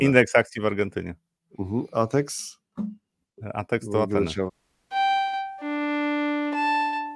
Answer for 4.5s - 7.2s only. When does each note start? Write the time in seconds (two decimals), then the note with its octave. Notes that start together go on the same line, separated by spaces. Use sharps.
4.92 G5
5.61 D4
6.54 A5